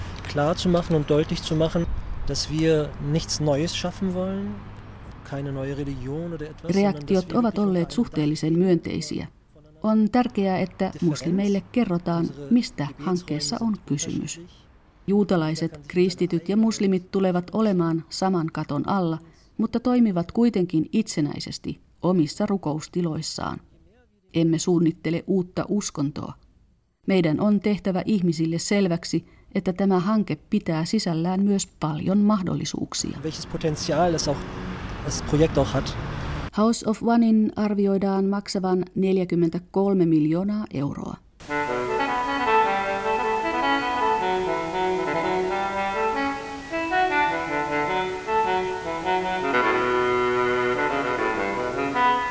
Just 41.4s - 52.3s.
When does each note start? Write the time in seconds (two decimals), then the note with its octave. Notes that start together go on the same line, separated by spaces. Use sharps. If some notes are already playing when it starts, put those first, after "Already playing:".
41.49 D3
41.68 B2
41.88 A3
41.99 C#4
42.07 B3
42.27 C#4
42.39 B3
42.46 A3
42.65 G3
42.85 G3
43.04 A3
43.18 B3
43.23 A3
43.43 E4
43.53 B3
43.62 C#4
43.81 B3
43.96 B3
44.01 A3
44.20 F#3
44.46 E3
44.72 F#3
44.97 E3
45.06 D3
45.14 E3
45.23 F#3
45.49 G3
45.75 G3
45.94 A3
46.14 C#4
46.72 E4
46.91 F#4
47.10 D4
47.30 E3
47.49 D3
47.69 D3
47.88 F#3
48.27 A3
48.45 F#3
48.84 E3
49.04 F#3
49.23 F#3
49.42 C#3
49.53 B2
49.63 A2
49.73 B2
50.76 D3
50.90 C#3
51.03 B2
51.17 A2
51.37 G2
51.56 B2
51.75 C#3
51.95 B3